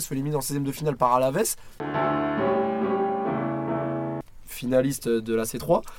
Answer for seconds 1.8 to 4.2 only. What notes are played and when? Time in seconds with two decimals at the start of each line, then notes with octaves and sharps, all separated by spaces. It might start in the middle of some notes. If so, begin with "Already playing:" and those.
Already playing: D2 D3 A3 E4 A4
1.94 D2 D3 A3 E4 A4
2.37 A2 G3 C#4 G4 C#5
2.81 A2 G3 C#4 G4 C#5
3.24 E2 C#3 E3 A3 E4
3.67 E2 C#3 E3 A3 E4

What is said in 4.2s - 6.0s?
finaliste de la C3.